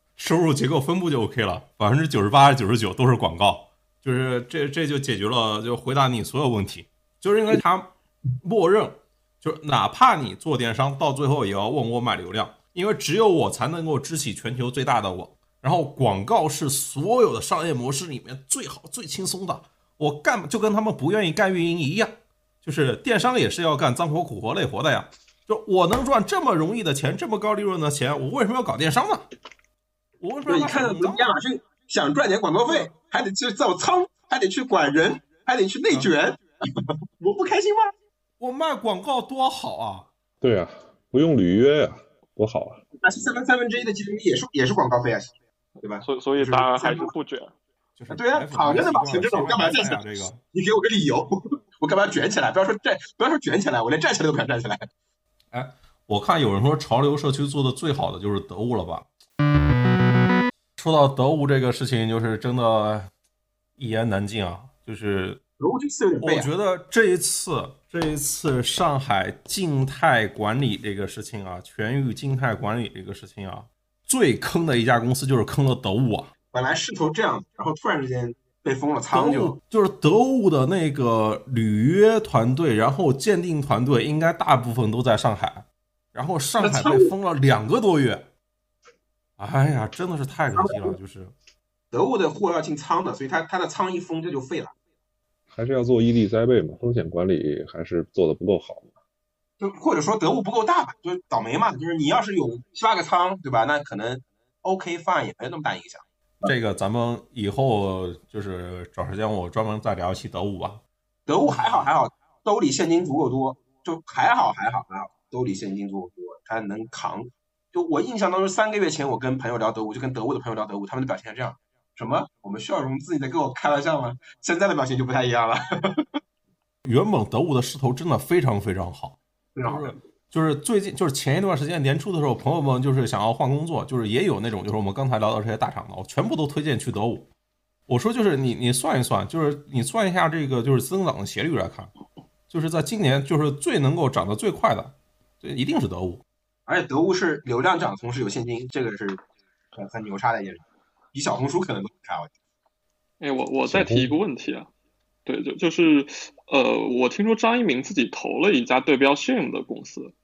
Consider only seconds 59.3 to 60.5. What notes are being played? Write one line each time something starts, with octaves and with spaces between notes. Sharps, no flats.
D3
D2
B2
F#3
B2
F#3
B3